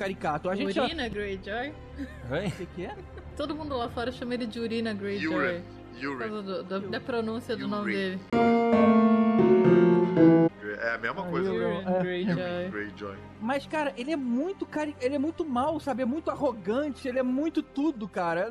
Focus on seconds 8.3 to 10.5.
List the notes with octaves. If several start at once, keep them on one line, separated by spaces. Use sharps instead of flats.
A#3
A3
F#3
F3
E3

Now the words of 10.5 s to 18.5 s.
dele. É a mesma coisa. Yuri. É. Greyjoy. Greyjoy. Mas, cara, ele é muito cari... ele é muito mal, sabe? É muito arrogante, ele é muito tudo, cara.